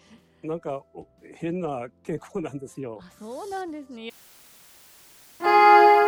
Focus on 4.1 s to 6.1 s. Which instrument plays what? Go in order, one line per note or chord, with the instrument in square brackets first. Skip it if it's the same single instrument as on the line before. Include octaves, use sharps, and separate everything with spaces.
[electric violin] F4 G#4